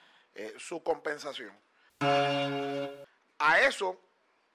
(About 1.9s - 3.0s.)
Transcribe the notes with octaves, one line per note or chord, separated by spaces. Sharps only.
C#3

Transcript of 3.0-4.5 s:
A eso